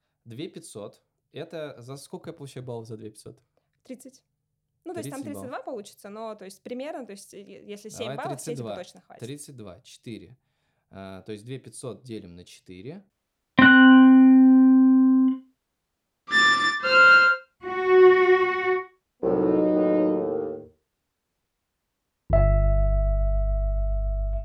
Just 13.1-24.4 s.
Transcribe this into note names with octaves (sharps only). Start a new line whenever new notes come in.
C4 F#6
D6 A6
C5 F6
F#4
C2 A2 F#3 B3 D#4
D#2 A2
G1 E5